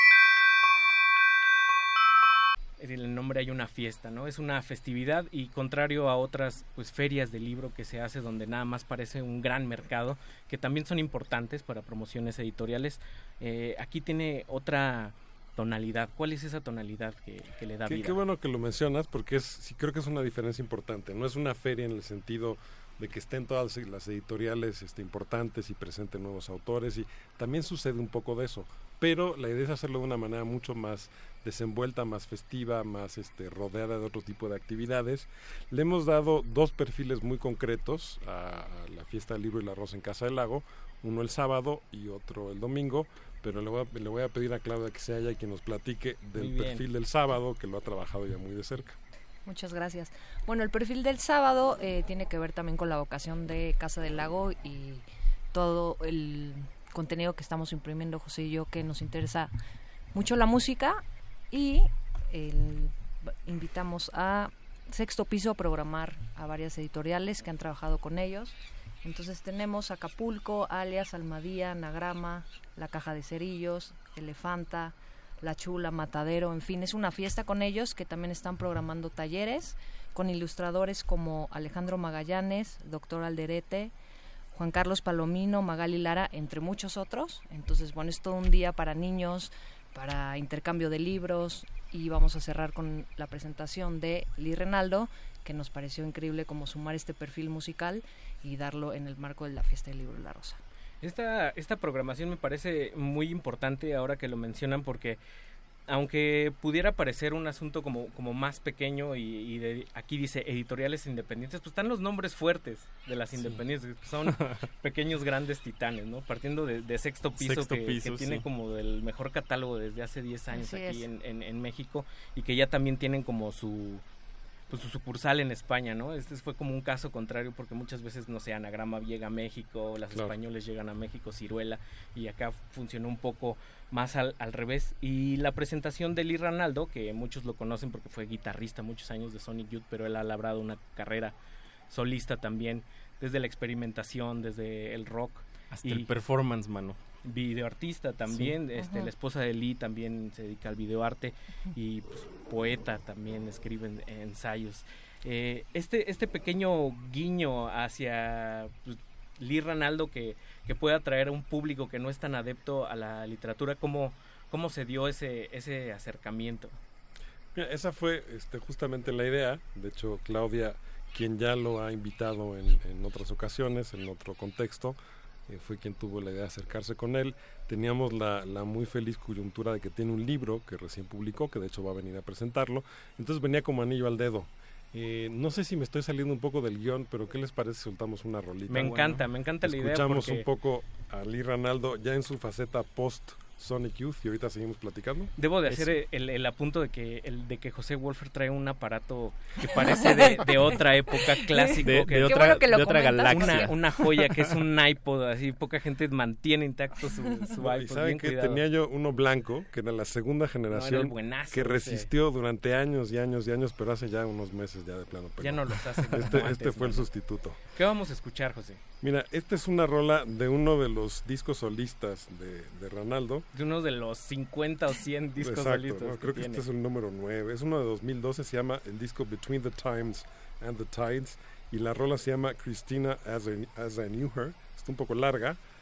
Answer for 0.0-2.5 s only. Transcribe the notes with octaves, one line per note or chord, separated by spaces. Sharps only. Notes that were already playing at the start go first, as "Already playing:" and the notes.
Already playing: C#6 B6 D7
G6
G6
C#6
C#6
G6
G6
C#6
E6
C#6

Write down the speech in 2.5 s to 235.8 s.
en el nombre hay una fiesta, ¿no? Es una festividad y contrario a otras pues ferias de libro que se hace donde nada más parece un gran mercado, que también son importantes para promociones editoriales, eh, aquí tiene otra tonalidad. ¿Cuál es esa tonalidad que, que le da qué, vida? Qué bueno que lo mencionas porque es, sí creo que es una diferencia importante. No es una feria en el sentido de que estén todas las editoriales este, importantes y presenten nuevos autores y también sucede un poco de eso pero la idea es hacerlo de una manera mucho más desenvuelta, más festiva, más este, rodeada de otro tipo de actividades. Le hemos dado dos perfiles muy concretos a, a la fiesta del libro y la rosa en Casa del Lago, uno el sábado y otro el domingo, pero le voy a, le voy a pedir a Claudia que se haya y que nos platique del perfil del sábado, que lo ha trabajado ya muy de cerca. Muchas gracias. Bueno, el perfil del sábado eh, tiene que ver también con la vocación de Casa del Lago y todo el contenido que estamos imprimiendo José y yo, que nos interesa mucho la música y el invitamos a Sexto Piso a programar a varias editoriales que han trabajado con ellos. Entonces tenemos Acapulco, Alias, Almadía, Nagrama, La Caja de Cerillos, Elefanta, La Chula, Matadero, en fin, es una fiesta con ellos que también están programando talleres con ilustradores como Alejandro Magallanes, Doctor Alderete, Juan Carlos Palomino, Magali Lara, entre muchos otros. Entonces, bueno, es todo un día para niños, para intercambio de libros y vamos a cerrar con la presentación de Lee Renaldo, que nos pareció increíble como sumar este perfil musical y darlo en el marco de la fiesta del libro de la rosa. Esta, esta programación me parece muy importante ahora que lo mencionan porque aunque pudiera parecer un asunto como, como más pequeño y, de, aquí dice editoriales independientes, pues están los nombres fuertes de las independientes, que son pequeños grandes titanes, ¿no? Partiendo de, sexto piso, que, tiene como el mejor catálogo desde hace 10 años aquí en, en, México y que ya también tienen como su pues su sucursal en España, ¿no? Este fue como un caso contrario porque muchas veces, no sé, Anagrama llega a México, las españoles llegan a México, Ciruela, y acá funcionó un poco más al, al revés. Y la presentación de Lee Ranaldo, que muchos lo conocen porque fue guitarrista muchos años de Sonic Youth, pero él ha labrado una carrera solista también, desde la experimentación, desde el rock. Hasta el performance, mano videoartista también, este, la esposa de Lee también se dedica al videoarte y pues, poeta también, escribe ensayos. Eh, este, este pequeño guiño hacia pues, Lee Ranaldo que, que puede atraer a un público que no es tan adepto a la literatura, ¿cómo, cómo se dio ese, ese acercamiento? esa fue este, justamente la idea, de hecho Claudia, quien ya lo ha invitado en, en otras ocasiones, en otro contexto, eh, fue quien tuvo la idea de acercarse con él. Teníamos la, la, muy feliz coyuntura de que tiene un libro que recién publicó, que de hecho va a venir a presentarlo. Entonces venía como anillo al dedo. Eh, no sé si me estoy saliendo un poco del guion, pero ¿qué les parece si soltamos una rolita? Me encanta, me encanta la idea. Escuchamos un poco a Lee Ranaldo ya en su faceta post Sonic Youth y ahorita seguimos platicando. Debo de hacer el, el, apunto de que el de que José Wolfer trae un aparato que parece de, otra época clásico, de, que, otra, de otra galaxia. Una, joya que es un iPod, así poca gente mantiene intacto su, su iPod. Y saben que tenía yo uno blanco, que era la segunda generación, que resistió durante años y años y años, pero hace ya unos meses ya de plano. Ya no los hace. Este, este fue el sustituto. ¿Qué vamos a escuchar, José? Mira, esta es una rola de uno de los discos solistas de, de Ronaldo. De uno de los 50 o 100 discos solistas. creo que este es el número 9. Es uno de 2012, se llama el disco Between the Times and the Tides. Y la rola se llama Christina as I, as I Knew Her. Está un poco larga.